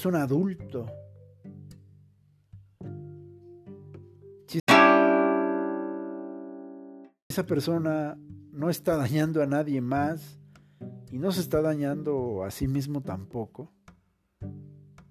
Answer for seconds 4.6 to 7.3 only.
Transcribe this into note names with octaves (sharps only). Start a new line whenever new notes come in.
G3 C#4 D4 E4 G4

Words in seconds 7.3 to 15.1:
esa persona no está dañando a nadie más y no se está dañando a sí mismo tampoco,